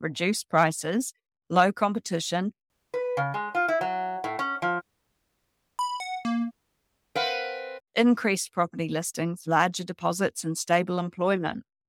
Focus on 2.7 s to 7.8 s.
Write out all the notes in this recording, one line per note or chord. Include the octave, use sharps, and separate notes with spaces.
B4
C#3
G#3
F4
E4
F#3
A2
C#4
F3
B5
F#5
A#3
C4 A#4 B4 F5 F#5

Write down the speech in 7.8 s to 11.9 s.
increased property listings, larger deposits, and stable employment.